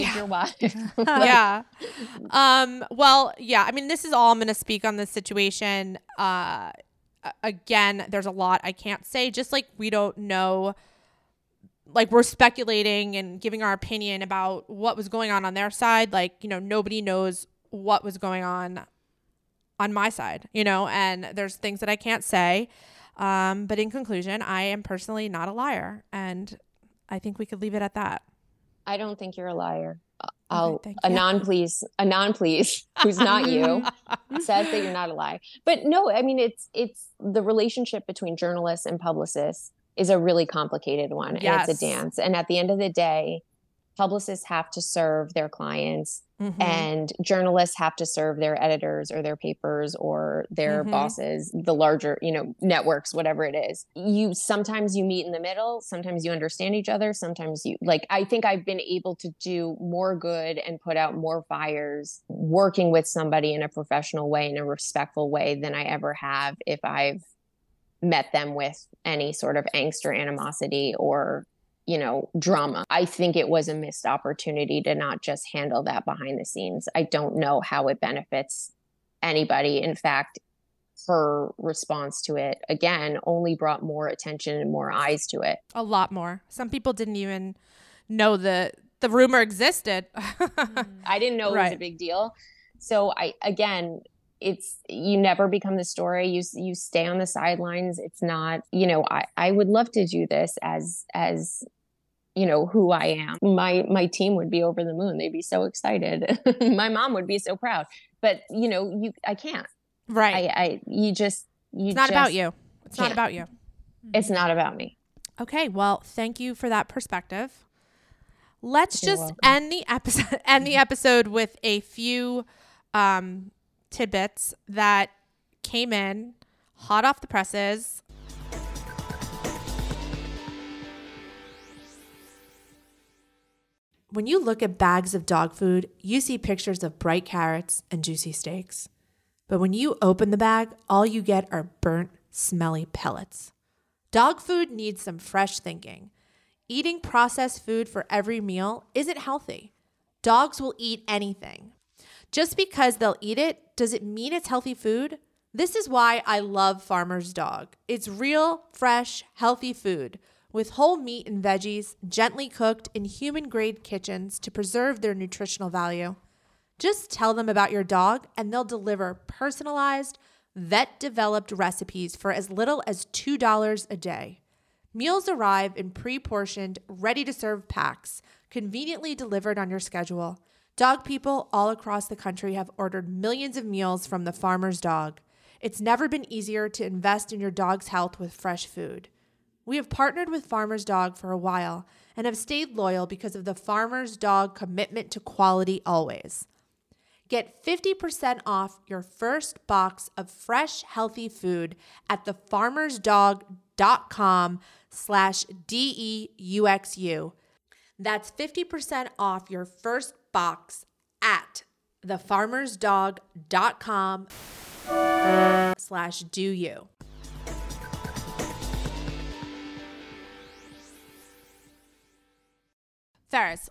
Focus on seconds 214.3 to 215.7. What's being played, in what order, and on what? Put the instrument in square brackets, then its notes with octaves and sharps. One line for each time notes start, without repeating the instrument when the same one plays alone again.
[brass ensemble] E4 D5 [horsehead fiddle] F#5
[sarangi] F#3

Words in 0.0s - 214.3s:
Yeah. your wife. yeah. Um, well, yeah, I mean, this is all I'm going to speak on this situation. Uh, again, there's a lot I can't say, just like we don't know, like we're speculating and giving our opinion about what was going on on their side. Like, you know, nobody knows what was going on on my side, you know, and there's things that I can't say. Um, but in conclusion, I am personally not a liar. And I think we could leave it at that. I don't think you're a liar. I'll thank a non please a non please who's not you says that you're not a liar. But no, I mean it's it's the relationship between journalists and publicists is a really complicated one and it's a dance. And at the end of the day, publicists have to serve their clients Mhm. and journalists have to serve their editors or their papers or their Mhm. bosses the larger you know networks whatever it is you sometimes you meet in the middle sometimes you understand each other sometimes you like i think i've been able to do more good and put out more fires working with somebody in a professional way in a respectful way than i ever have if i've met them with any sort of angst or animosity or you know, drama. I think it was a missed opportunity to not just handle that behind the scenes. I don't know how it benefits anybody. In fact, her response to it again only brought more attention and more eyes to it. a lot more. Some people didn't even know the the rumor existed. I didn't know it was a big deal. So I again, it's you never become the story. You you stay on the sidelines. It's not, you know, I I would love to do this as as you know who I am. My my team would be over the moon. They'd be so excited. my mom would be so proud. But you know, you I can't. right. I I you just you it's not about you. It's not can't. about you. It's not about me. Okay, well, thank you for that perspective. Let's You're just welcome. end the episode end the episode with a few um, tidbits that came in hot off the presses. When you look at bags of dog food, you see pictures of bright carrots and juicy steaks. But when you open the bag, all you get are burnt, smelly pellets. Dog food needs some fresh thinking. Eating processed food for every meal isn't healthy. Dogs will eat anything. Just because they'll eat it, does it mean it's healthy food? This is why I love Farmer's Dog. It's real, fresh, healthy food with whole meat and veggies, gently cooked in human grade kitchens to preserve their nutritional value. Just tell them about your dog and they'll deliver personalized, vet developed recipes for as little as $2 a day. Meals arrive in pre portioned, ready to serve packs, conveniently delivered on your schedule. Dog people all across the country have ordered millions of meals from the farmer's dog. It's never been easier to invest in your dog's health with fresh food. We have partnered with Farmer's Dog for a while and have stayed loyal because of the Farmer's Dog commitment to quality always. Get 50% off your first box of fresh, healthy food at thefarmersdog.com slash D-E-U-X-U. That's 50% off your first box at thefarmersdog.com